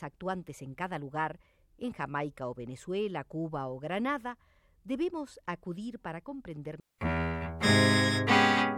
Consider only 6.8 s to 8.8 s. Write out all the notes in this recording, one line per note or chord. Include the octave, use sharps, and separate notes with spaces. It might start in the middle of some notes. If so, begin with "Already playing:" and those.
E2
G#2 C3 G#3 G#6 A#6
G#3 B3 C#4 G4 G#4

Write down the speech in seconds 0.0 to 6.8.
actuantes en cada lugar, en Jamaica o Venezuela, Cuba o Granada, debemos acudir para comprender